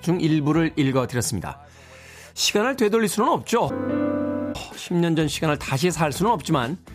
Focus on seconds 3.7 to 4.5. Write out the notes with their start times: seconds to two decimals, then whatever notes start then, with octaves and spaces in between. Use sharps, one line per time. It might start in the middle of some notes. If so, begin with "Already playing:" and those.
Already playing: G2 D3 B3 C4 E4
3.89 D4